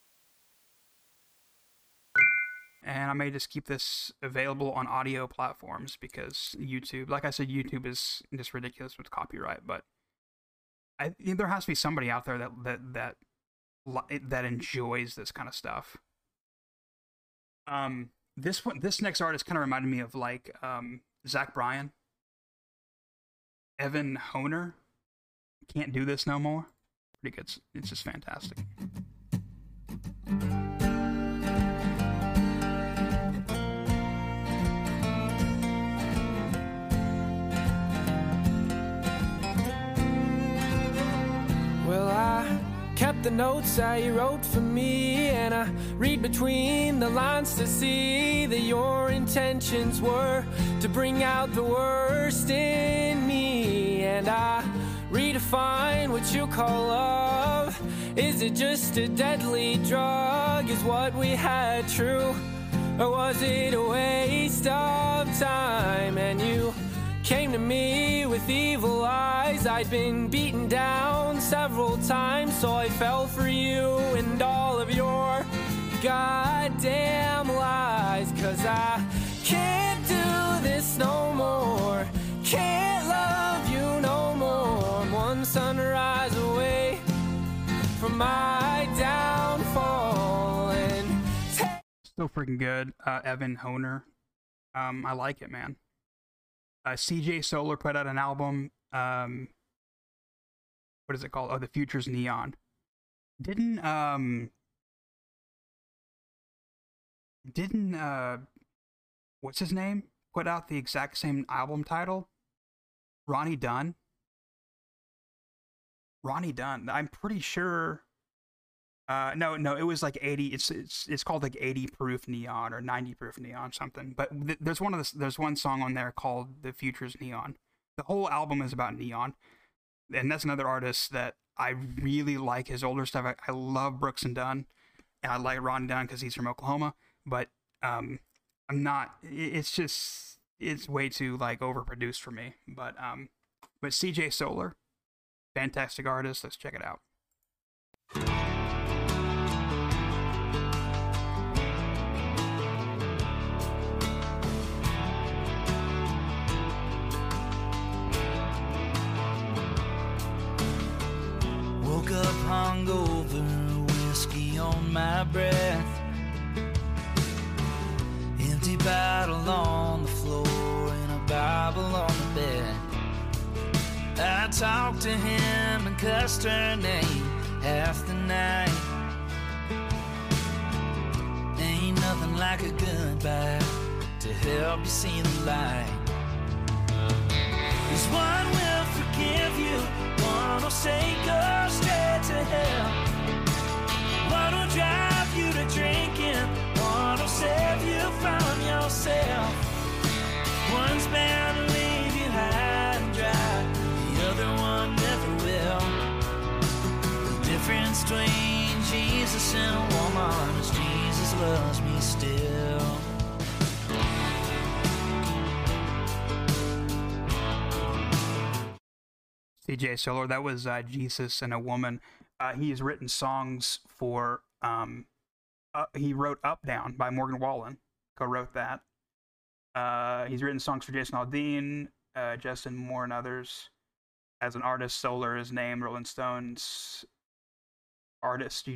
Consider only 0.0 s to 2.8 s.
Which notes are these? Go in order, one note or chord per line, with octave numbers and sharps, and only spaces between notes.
F#6 C7 D7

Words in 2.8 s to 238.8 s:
and i may just keep this available on audio platforms because youtube like i said youtube is just ridiculous with copyright but I, there has to be somebody out there that that that that enjoys this kind of stuff. Um this one this next artist kind of reminded me of like um zach bryan Evan Honer can't do this no more. Pretty good. It's just fantastic. Well, I the notes you wrote for me, and I read between the lines to see that your intentions were to bring out the worst in me. And I redefine what you call love. Is it just a deadly drug? Is what we had true? Or was it a waste of time? And you came to me with evil eyes. I'd been beaten down several times, so I fell for you and all of your goddamn lies. Cause I can't do this no more. Can't love you no more. I'm one sunrise away from my downfall. And Still freaking good. Uh, Evan Honer. Um, I like it, man. Uh, CJ Solar put out an album. Um, what is it called? Oh, The Future's Neon. Didn't um didn't uh what's his name put out the exact same album title? Ronnie Dunn. Ronnie Dunn. I'm pretty sure. Uh, no, no, it was like 80. It's it's it's called like 80 proof neon or 90 proof neon something. But th- there's one of the, there's one song on there called "The Future's Neon." The whole album is about neon, and that's another artist that I really like his older stuff. I, I love Brooks and Dunn, and I like Ron Dunn because he's from Oklahoma. But um, I'm not. It's just it's way too like overproduced for me. But um, but CJ Solar, fantastic artist. Let's check it out. Hungover, whiskey on my breath. Empty bottle on the floor and a Bible on the bed. I talked to him and cussed her name half the night. Ain't nothing like a goodbye to help you see the light. Cause one will forgive will say go straight to hell. One will drive you to drinking, one will save you from yourself. One's bound to leave you high and dry, the other one never will. The difference between Jesus and a woman is Jesus loves me still. CJ Solar, that was uh, Jesus and a Woman. Uh, he has written songs for, um, uh, he wrote Up Down by Morgan Wallen, co wrote that. Uh, he's written songs for Jason Aldean, uh, Justin Moore, and others. As an artist, Solar is named Rolling Stones Artist You